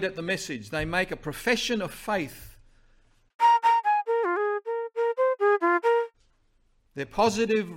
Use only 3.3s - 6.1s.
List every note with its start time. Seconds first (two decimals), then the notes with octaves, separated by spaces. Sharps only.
3.41 A#5
3.63 A#5
3.84 G#5
4.07 A#4
4.24 F4
4.36 G#4
4.66 A#4
4.96 A#4
5.17 C5
5.40 G#4
5.61 F4
5.83 A#4